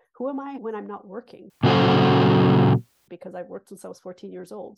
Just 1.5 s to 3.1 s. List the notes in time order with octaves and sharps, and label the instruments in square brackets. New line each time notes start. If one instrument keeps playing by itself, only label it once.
[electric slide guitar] A#2 C#3 F#3 F#4 A4 C5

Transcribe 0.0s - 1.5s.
Who am I when I'm not working?